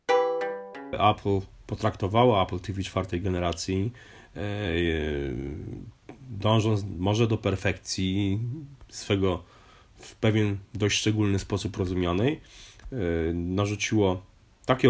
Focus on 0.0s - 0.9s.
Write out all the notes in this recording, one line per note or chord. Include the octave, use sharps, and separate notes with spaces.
E3 G4 B4
G3
C#3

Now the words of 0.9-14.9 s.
Apple potraktowało Apple TV czwartej generacji, e, dążąc może do perfekcji swego w pewien dość szczególny sposób rozumianej, narzuciło takie